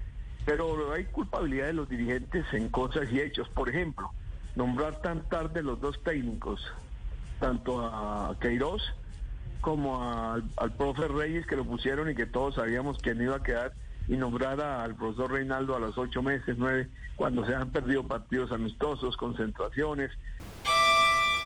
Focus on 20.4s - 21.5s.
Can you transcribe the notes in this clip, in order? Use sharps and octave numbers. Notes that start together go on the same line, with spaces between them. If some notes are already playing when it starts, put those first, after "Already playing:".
E5 D6